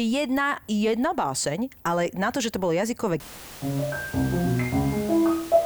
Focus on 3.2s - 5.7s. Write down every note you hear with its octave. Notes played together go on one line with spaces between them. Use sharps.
C#3
D5
G6
C2
F3
B2
C7
C#2
G#3
E4
D#6
E5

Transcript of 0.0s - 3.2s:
jedna, jedna báseň, ale na to, že to bolo jazykové